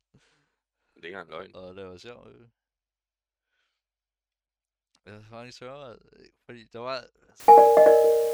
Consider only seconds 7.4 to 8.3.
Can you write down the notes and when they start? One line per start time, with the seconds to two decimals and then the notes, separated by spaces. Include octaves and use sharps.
7.48 A#4 G#5
7.58 D5
7.67 A#4
7.77 D#5
7.86 A#4 D5
8.04 A#4